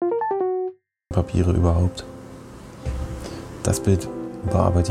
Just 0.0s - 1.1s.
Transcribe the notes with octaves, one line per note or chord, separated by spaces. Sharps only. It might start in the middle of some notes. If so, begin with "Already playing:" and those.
F4
A#4
A5
G4
F#4